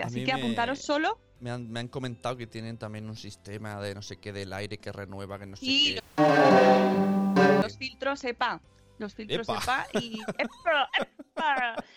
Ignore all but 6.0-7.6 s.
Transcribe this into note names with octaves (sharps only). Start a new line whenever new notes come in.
D3
C#3
C3
B2 G3
G3
C#3 G3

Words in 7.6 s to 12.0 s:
los filtros EPA. Los filtros Epa. EPA y ¡Epa! ¡Epa!